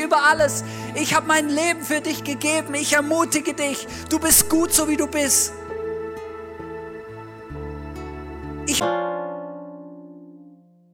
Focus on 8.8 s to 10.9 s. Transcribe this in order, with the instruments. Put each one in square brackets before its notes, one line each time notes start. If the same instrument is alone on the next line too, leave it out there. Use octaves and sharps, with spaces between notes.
[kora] F3 C#4 D4 F4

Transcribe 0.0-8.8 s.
über alles. Ich habe mein Leben für dich gegeben, ich ermutige dich, du bist gut so wie du bist. Ich